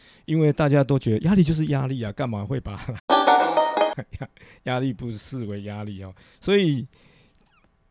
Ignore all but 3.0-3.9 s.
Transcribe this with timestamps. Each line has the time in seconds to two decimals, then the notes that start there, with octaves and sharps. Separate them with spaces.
3.10 C#4 D4 G4 G#5
3.27 C#4 D4 A#4 F#5
3.40 E3 G#3 C5
3.57 D#5 A#5
3.77 G#4 D#5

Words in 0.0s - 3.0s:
因为大家都觉得压力就是压力啊，干嘛会把